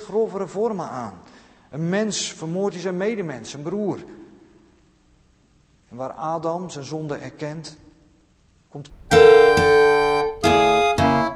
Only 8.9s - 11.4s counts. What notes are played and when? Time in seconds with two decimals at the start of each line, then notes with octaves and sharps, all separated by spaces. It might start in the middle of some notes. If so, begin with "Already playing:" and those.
9.11 D3 A4 A#4 F5 G5 G6
9.57 A4
10.44 D2 G2 E4 G#4 F5 D#6
10.98 C#3 A#3 C#4 E4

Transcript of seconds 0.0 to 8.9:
grovere vormen aan. Een mens vermoordt zijn medemens, zijn broer. En waar Adam zijn zonde erkent, komt